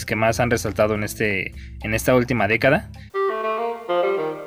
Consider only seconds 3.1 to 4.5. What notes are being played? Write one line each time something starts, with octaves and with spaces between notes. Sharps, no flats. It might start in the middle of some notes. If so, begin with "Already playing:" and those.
G4
A3
A3
A#3
F3
G3
D#3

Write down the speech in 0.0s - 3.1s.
que más han resaltado en, este, en esta última década.